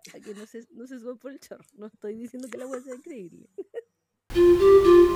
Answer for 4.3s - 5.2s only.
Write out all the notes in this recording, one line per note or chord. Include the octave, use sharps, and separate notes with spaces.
F4
G4
F4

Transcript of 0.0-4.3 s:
que no se, no se suban por el chorro. No estoy diciendo que la wea sea increíble.